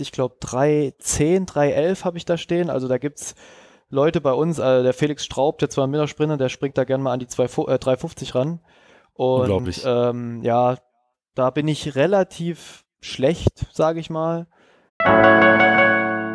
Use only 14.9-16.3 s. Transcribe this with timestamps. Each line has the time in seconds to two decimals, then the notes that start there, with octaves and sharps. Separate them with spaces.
15.00 E5
15.05 A2 F#3 C#4 C#5 F#5
15.24 C#5 F#5
15.42 C#5 F#5
15.59 C#5 F#5
15.78 C#5 F#5